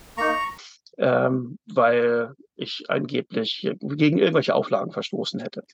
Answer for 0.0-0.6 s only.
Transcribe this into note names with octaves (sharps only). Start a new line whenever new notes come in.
A#3 D#4 A#5 C#6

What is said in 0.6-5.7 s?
ähm, weil ich angeblich gegen irgendwelche Auflagen verstoßen hätte.